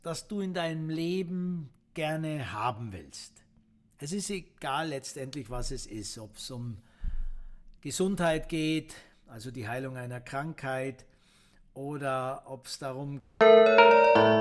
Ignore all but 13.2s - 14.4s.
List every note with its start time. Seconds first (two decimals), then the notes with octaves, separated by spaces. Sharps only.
13.41 A3 A#4
13.66 C#5
13.78 A#4
13.91 D5
14.04 D5
14.15 A2 E5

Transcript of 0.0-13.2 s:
das du in deinem Leben gerne haben willst. Es ist egal letztendlich, was es ist, ob es um Gesundheit geht, also die Heilung einer Krankheit, oder ob es darum